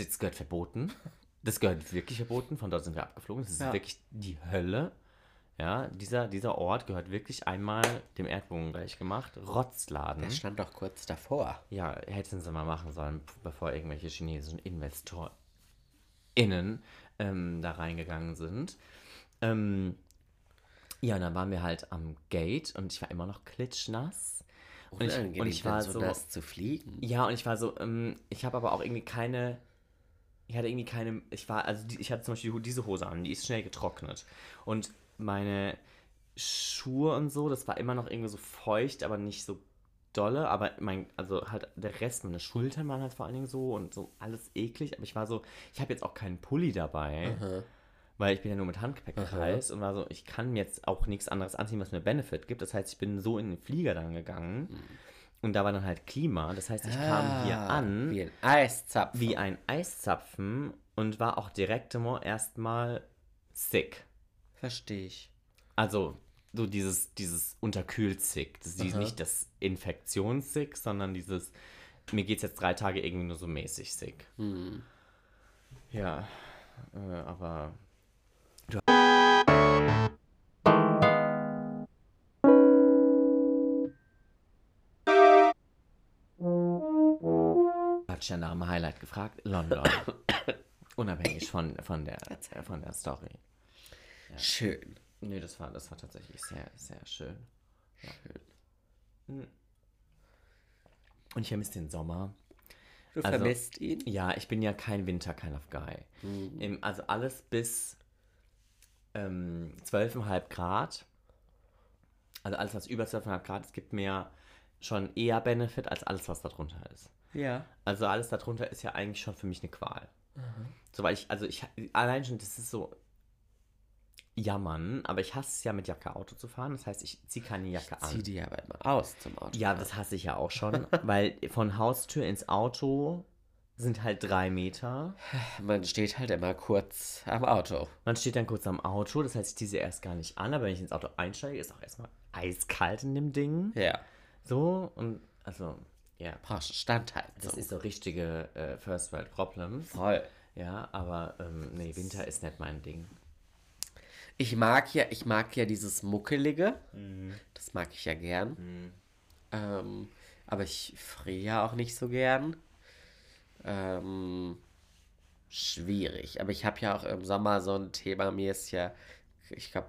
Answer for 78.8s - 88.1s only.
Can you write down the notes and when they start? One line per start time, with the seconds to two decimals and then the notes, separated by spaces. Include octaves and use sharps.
78.88 B3 G#4 G5 B5
79.47 D2 A3 C#5 E5
79.88 A2
80.66 D#3 E3 G#3 A3
81.02 G#3 B3 F5
82.44 C#4 D#4 B4
85.07 D#4 G4 E5 F5 D6
86.41 F3
86.79 D#4
87.23 E2
87.55 F4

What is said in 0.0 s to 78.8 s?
das gehört verboten. Das gehört wirklich verboten. Von dort sind wir abgeflogen. Das ist Ja. wirklich die Hölle. Ja, dieser, dieser Ort gehört wirklich einmal dem Erdboden gleich gemacht. Rotzladen. Der stand doch kurz davor. Ja, hätten sie mal machen sollen, bevor irgendwelche chinesischen InvestorInnen ähm, da reingegangen sind. Ähm, ja, und dann waren wir halt am Gate und ich war immer noch klitschnass. Und ich, und ich war so, nass zu fliegen. ja, und ich war so, ähm, ich habe aber auch irgendwie keine, ich hatte irgendwie keine, ich war, also die, ich hatte zum Beispiel diese Hose an, die ist schnell getrocknet. Und meine Schuhe und so, das war immer noch irgendwie so feucht, aber nicht so dolle, aber mein, also halt der Rest, meine Schultern waren halt vor allen Dingen so und so alles eklig, aber ich war so, ich habe jetzt auch keinen Pulli dabei, weil ich bin ja nur mit Handgepäck gereist und war so, ich kann jetzt auch nichts anderes anziehen, was mir Benefit gibt. Das heißt, ich bin so in den Flieger dann gegangen und da war dann halt Klima, das heißt, ich kam hier Ah, an Wie ein Eiszapfen. wie ein Eiszapfen und war auch direkt erstmal sick. Verstehe ich. Also so dieses, dieses unterkühlt-sick. Das ist nicht das Infektions-sick, sondern dieses, mir geht's jetzt drei Tage irgendwie nur so mäßig sick. Ja, äh, aber du